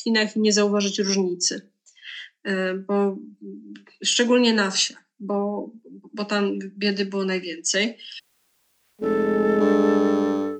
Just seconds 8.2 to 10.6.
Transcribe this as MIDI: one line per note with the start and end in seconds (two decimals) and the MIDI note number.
9.01 9.56 29
9.01 10.41 56
9.01 10.56 69
9.60 10.54 43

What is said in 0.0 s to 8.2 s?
Chinach i nie zauważyć różnicy. E, bo szczególnie na wsiach, bo, bo tam biedy było najwięcej.